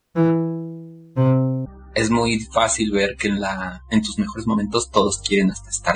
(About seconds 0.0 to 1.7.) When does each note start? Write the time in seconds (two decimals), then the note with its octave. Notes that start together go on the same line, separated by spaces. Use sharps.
0.16 E3
1.17 C3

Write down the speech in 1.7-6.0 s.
es muy fácil ver que en la en tus mejores momentos todos quieren hasta estar